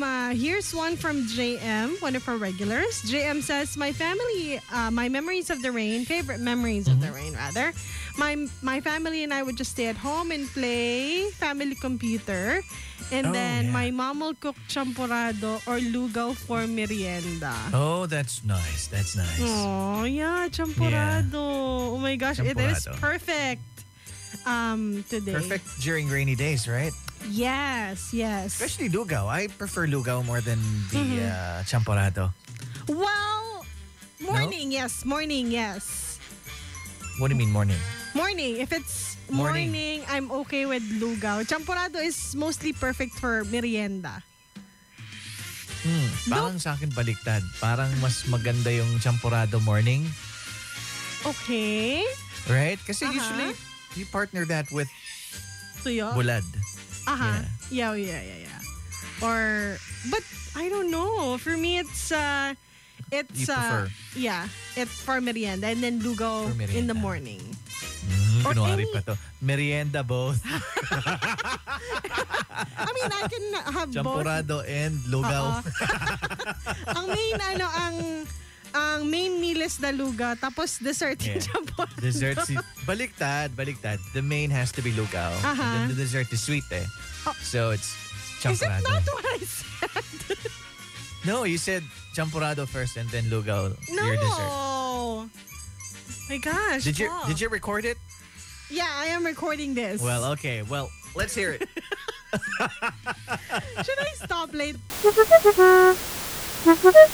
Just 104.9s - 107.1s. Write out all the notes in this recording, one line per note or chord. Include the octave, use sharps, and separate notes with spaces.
G#4
A4
E5
G#4
F#4
E4
F#4
D#5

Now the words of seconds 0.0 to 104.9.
Uh, here's one from JM, one of our regulars. JM says, "My family, uh, my memories of the rain, favorite memories of Mm-hmm. the rain, rather. My my family and I would just stay at home and play family computer, and Oh, then yeah. my mom will cook champorado or lugaw for merienda." Oh, that's nice. That's nice. Oh, yeah, champurrado. Oh my gosh, it is perfect um today. Perfect during rainy days, right? Yes, yes. Especially lugaw. I prefer lugaw more than the Mm-hmm. uh, champorado. Well, morning, yes, morning, yes. What do you mean morning? Morning. If it's Morning. morning, I'm okay with lugaw. Champurrado is mostly perfect for merienda. Hmm, parang sa akin baliktad. Parang mas maganda yung champorado morning, Okay. right? Kasi usually you partner that with Tuyo. bulad. Aha. Yeah, yeah, yeah, yeah. or but I don't know. For me, it's uh, it's uh, yeah, it's for merienda and then lugaw For in the morning. Mm, Or any- pa to. Merienda both. I mean, I can have both. Champurado and lugaw. Ang main ano ang ang main meal is the lugaw tapos dessert Yeah. champurado. Dessert si baliktad, baliktad. The main has to be lugaw. Uh-huh. And then the dessert is sweet eh. Oh. So it's Is it not what I said? No, you said champurado first and then lugaw No. your dessert. My gosh. Did you Paul. did you record it? Yeah, I am recording this. Well, okay. Well, let's hear it. should I stop late?